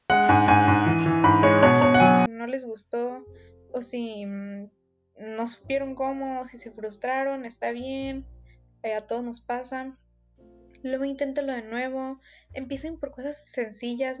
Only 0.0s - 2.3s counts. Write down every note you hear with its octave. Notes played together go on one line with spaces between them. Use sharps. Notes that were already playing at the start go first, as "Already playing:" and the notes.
G#3 F#5
G#2 G#5
G#2 G#5
G#2
E3
E3
G#2 B5
G#3 C#5
B2 C#5
B2 C#5
F#5
F#3 G#5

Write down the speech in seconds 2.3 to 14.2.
no les gustó o si mm, no supieron cómo, si se frustraron, está bien. Eh, a todos nos pasa. Luego inténtalo de nuevo. Empiecen por cosas sencillas,